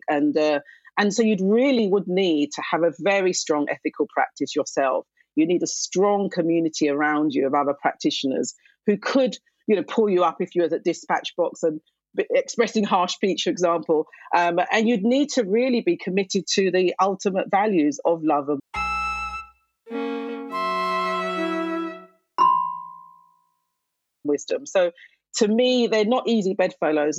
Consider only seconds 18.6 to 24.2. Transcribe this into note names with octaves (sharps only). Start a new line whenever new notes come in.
B1 G#5 E6 C7
A#3 C#4
F#3 E5 C6
E4
B5 C6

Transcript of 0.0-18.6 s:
And uh, and so you'd really would need to have a very strong ethical practice yourself. You need a strong community around you of other practitioners who could, you know, pull you up if you were at dispatch box and expressing harsh speech, for example. Um, and you'd need to really be committed to the ultimate values of love and